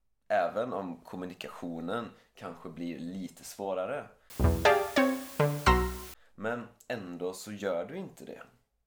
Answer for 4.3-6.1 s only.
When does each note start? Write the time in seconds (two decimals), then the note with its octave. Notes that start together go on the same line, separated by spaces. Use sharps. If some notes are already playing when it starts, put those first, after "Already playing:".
4.40 B1 E2
4.65 G4 G#4 D5 F5 G5 A5
4.96 C4 C#5
5.40 D3
5.66 B1 F#4 A#5 C6 E6 A#6